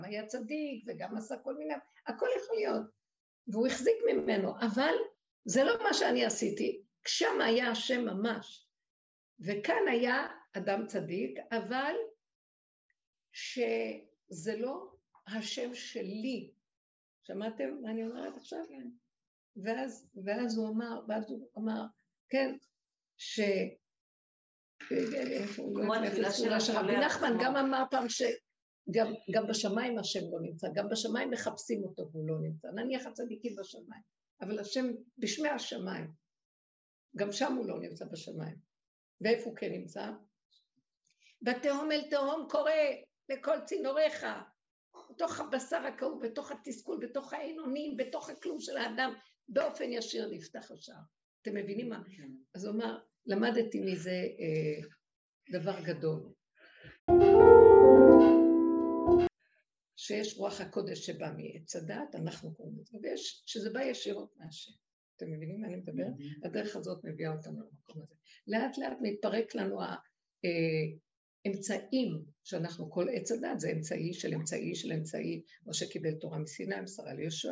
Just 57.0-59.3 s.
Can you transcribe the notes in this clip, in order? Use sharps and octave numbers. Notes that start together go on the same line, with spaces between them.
F4
G4
A4
A#4
A4
A4
G4
C4
C4
E4
F4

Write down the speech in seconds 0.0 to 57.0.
היה צדיק, וגם עשה כל מיני, הכל יכול להיות. והוא החזיק ממנו, אבל זה לא מה שאני עשיתי, שם היה השם ממש. וכאן היה אדם צדיק, אבל שזה לא השם שלי. שמעתם מה אני אומרת עכשיו? כן. ואז, ואז הוא אמר, ואז הוא אמר, כן, ש... רבי נחמן גם אמר פעם שגם גם בשמיים השם לא נמצא, גם בשמיים מחפשים אותו והוא לא נמצא. נניח הצדיקים בשמיים, אבל השם בשמי השמיים, גם שם הוא לא נמצא בשמיים. ואיפה הוא כן נמצא? בתהום אל תהום קורא לכל צינוריך, בתוך הבשר הכאוב, בתוך התסכול, בתוך העינונים, בתוך הכלום של האדם, באופן ישיר נפתח השער. אתם מבינים מה? כן. אז הוא אמר, למדתי מזה אה, דבר גדול,